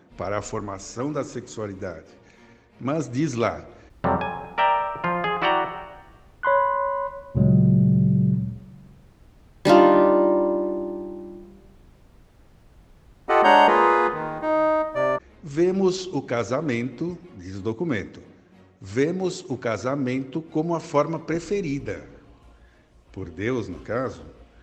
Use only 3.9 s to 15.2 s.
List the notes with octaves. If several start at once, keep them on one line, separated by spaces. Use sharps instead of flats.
F2 C3 F#3 G3
G#5
A#4 D5 E5 G5 A#5
F3 F4
G#4
E4 F#4 D5 F#5 G5 A#5
C#5 B5 C6 F#6
D2 A#2 C#3 F#3 G#3
G3 D4 D#4 F4
F4 G4 A4 D#5 F#5
G#3 D4 C#5 F#5 A#5 G6
A#3 F4 G#4 B4
D#3
D#4
C3 D5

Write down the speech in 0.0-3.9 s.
para a formação da sexualidade. Mas diz lá,